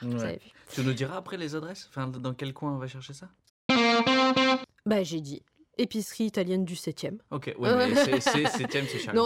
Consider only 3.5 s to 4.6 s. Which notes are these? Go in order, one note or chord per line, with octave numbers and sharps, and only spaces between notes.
C4
A#3
C4
C4